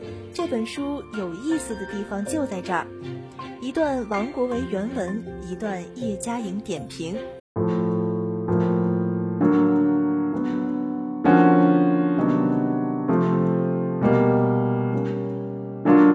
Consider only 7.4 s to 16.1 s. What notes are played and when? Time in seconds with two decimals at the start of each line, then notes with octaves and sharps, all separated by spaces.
7.56 A2 F3 A3
8.48 A2 F3 A#3
9.41 D3 F#3 A#3
10.33 D3 F#3 B3
11.24 D3 F3 A#3 C#4 F#4
12.17 C3 D#3 F#3 B3 D4
13.08 C3 F3 A3 C4
14.01 B2 G3 A#3
14.93 G3 A#3 C#4
15.85 D3 F#3 A#3 D4 F4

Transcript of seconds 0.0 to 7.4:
这本书有意思的地方就在这儿。一段王国维原文，一段叶嘉莹点评，